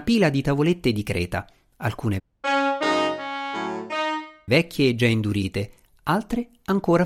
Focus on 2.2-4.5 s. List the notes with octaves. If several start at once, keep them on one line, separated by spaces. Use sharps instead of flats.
C#4
F#2 C#3 G#3 D#4
C#4
A2 F#3 A3
D#4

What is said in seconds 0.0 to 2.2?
pila di tavolette di creta, alcune